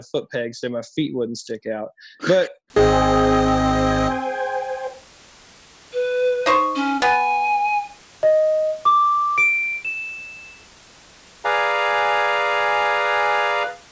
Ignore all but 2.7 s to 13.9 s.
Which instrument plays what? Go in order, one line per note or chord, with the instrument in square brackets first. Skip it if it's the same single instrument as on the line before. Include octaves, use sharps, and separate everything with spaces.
[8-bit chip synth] G#1 D#5 [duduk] C4 [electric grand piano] G#4 [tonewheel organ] C5 G5 G#5
[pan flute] B4
[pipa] D#4 C5 C#6
[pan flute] C#4
[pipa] B3 [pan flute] G#5
[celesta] D#5
D6
D7
E7
[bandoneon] G#4 B4 D5 F5 G#5 A#5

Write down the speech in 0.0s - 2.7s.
foot peg so my feet wouldn't stick out. But